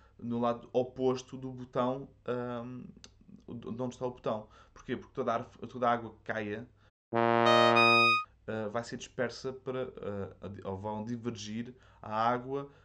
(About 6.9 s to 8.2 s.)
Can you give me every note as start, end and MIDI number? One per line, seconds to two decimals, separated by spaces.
7.14 8.11 46
7.45 7.70 75
7.76 8.18 87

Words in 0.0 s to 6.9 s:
no lado oposto do botão um, onde está o botão. Porquê? Porque toda a, toda a água que caia